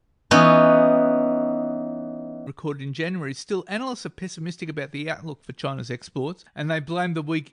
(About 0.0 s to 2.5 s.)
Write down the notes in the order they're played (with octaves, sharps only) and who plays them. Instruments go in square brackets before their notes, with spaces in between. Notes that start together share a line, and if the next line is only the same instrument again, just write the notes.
[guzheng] E3 B3 C#4 D#4